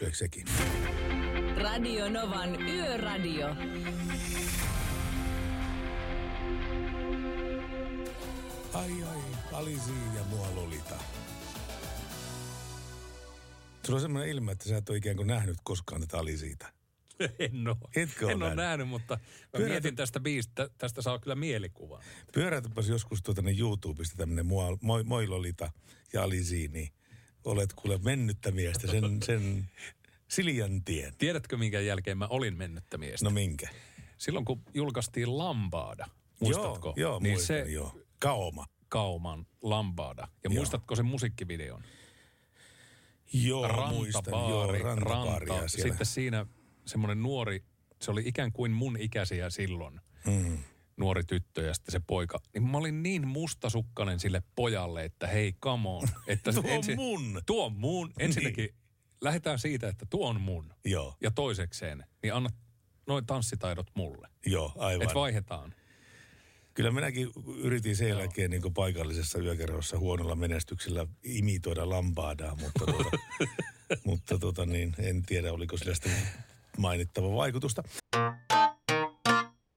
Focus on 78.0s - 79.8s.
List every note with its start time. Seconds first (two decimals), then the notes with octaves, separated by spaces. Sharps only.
78.13 A#2
78.50 A3 D#4
78.89 D#3
79.25 A#3 F4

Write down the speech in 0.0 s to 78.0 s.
löytyy. Sekin. Radio Novan Yöradio. Ai ai, Alisi ja mua Lolita. Sulla on semmoinen ilme, että sä et ole ikään kuin nähnyt koskaan tätä Alisiita. En ole. Etkö en ole nähnyt? nähnyt, mutta mä Pyörätä- mietin tästä biisistä, tästä saa kyllä mielikuvan. Pyörätäpäs joskus tuota niin YouTubesta tämmöinen mua, moi, moi Lolita ja Alisi, niin olet kuule mennyttä miestä sen, sen Siljan tien. Tiedätkö, minkä jälkeen mä olin mennyttä miestä? No minkä? Silloin, kun julkaistiin Lambada, muistatko? Joo, joo niin muistan, se joo. Kaoma. Kauman Lambada. Ja Joo. muistatko sen musiikkivideon? Joo, muistan. Joo, rantabaari, ranta. Sitten siinä semmoinen nuori, se oli ikään kuin mun ikäisiä silloin. Mm. nuori tyttö ja sitten se poika. Niin mä olin niin mustasukkainen sille pojalle, että hei, come on. Että Tuo on mun. Tuo on mun. Ensinnäkin niin. lähdetään siitä, että tuo on mun. Joo. Ja toisekseen, niin anna noin tanssitaidot mulle. Joo, aivan. Että vaihdetaan. Kyllä minäkin yritin sen jälkeen niin paikallisessa yökerrossa huonolla menestyksellä imitoida lambaadaa, mutta, tuota, mutta tuota, niin, en tiedä, oliko sillä sitten mainittava vaikutusta.